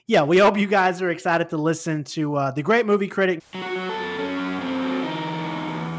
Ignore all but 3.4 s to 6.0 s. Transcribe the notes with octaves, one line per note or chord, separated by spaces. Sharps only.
F#3
F#4
F#3
A4
F#2
F#2 C#4
F#2
F#2 C4
F#3
E3 D#4
E2
E2
E2